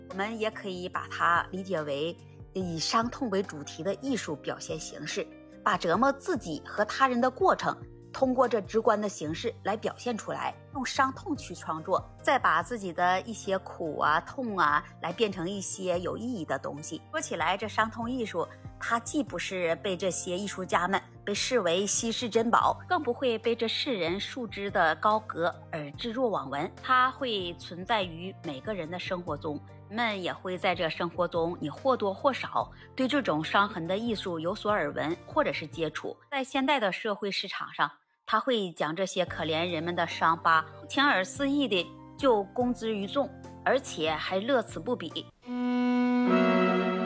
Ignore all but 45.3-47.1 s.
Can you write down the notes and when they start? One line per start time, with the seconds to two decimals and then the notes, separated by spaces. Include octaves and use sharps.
45.48 B3
46.26 F#3 A#3 E5